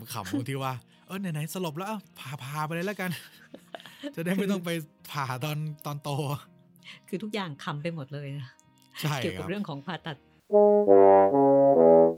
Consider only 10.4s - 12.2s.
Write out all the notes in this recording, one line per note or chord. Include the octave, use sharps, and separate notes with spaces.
G#3
G2
C#3
E2